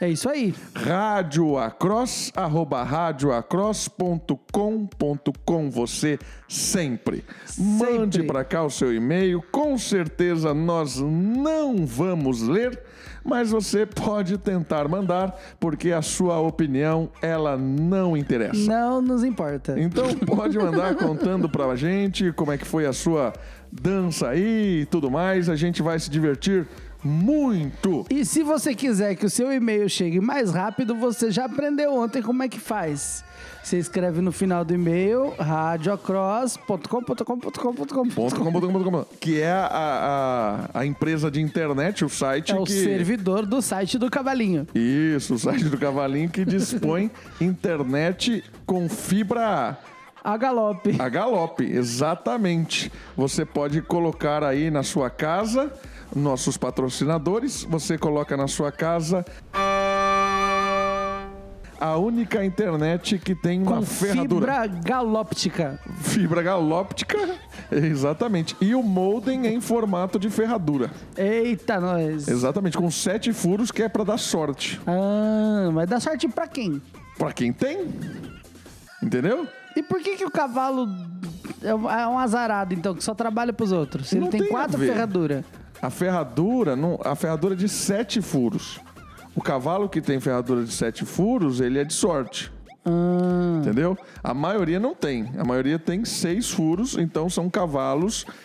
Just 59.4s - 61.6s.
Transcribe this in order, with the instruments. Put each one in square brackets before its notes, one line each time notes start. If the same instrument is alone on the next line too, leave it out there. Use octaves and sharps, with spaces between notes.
[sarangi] G3 [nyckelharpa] D5 [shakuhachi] D6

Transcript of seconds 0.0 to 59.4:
É isso aí. radioacross, arroba radioacross.com.com Você sempre. Mande Sempre. pra cá o seu e-mail. Com certeza nós não vamos ler, mas você pode tentar mandar, porque a sua opinião, ela não interessa. Não nos importa. Então pode mandar contando pra gente como é que foi a sua dança aí e tudo mais. A gente vai se divertir muito. E se você quiser que o seu e-mail chegue mais rápido, você já aprendeu ontem como é que faz. Você escreve no final do e-mail radiocross.com.com.com.com. Ponto com, ponto com, ponto com, que é a, a, a empresa de internet, o site É o que... servidor do site do Cavalinho. Isso, o site do Cavalinho que dispõe internet com fibra A galope. a galope, exatamente. Você pode colocar aí na sua casa nossos patrocinadores, você coloca na sua casa